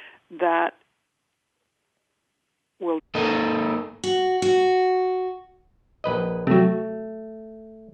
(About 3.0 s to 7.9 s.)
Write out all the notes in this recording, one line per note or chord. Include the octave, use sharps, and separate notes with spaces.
A#3 D#4 A4 A#4 D#5
F#4
F#4
A#1 B4 D#5
C3 F#3 A3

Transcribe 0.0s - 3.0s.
that will